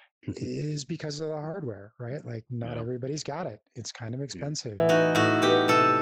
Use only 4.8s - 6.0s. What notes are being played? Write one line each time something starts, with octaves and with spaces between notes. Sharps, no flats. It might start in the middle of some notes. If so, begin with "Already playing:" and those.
Already playing: A2 E3 B3
D#4 F#4
A2 F#4
B3 G4
C3 A4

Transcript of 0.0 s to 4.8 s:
Mm-hmm. is because of the hardware, right? Like not yeah. everybody's got it. It's kind of expensive.